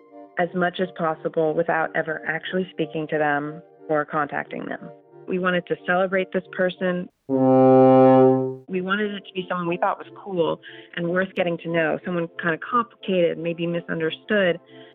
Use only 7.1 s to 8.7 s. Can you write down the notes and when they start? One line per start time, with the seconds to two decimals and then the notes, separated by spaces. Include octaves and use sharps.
7.31 C3